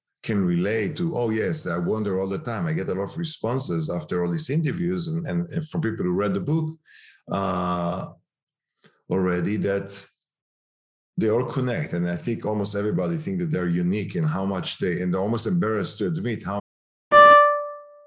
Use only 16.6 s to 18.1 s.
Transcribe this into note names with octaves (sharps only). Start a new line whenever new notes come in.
D5